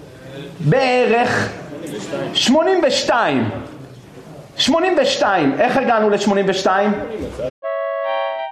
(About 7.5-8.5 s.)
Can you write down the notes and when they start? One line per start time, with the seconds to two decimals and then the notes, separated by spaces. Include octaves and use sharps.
7.64 C#5 E5
8.05 G5 A#5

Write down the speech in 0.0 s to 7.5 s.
בערך 82. 82, איך הגענו ל-82?